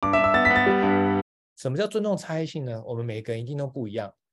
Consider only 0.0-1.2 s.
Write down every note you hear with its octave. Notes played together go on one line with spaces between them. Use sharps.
G2 D6
E5
G2
E6
B3 A6
B6
B3
A6
G3
G2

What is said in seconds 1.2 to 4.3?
什么叫尊重差异性呢？我们每个人一定都不一样，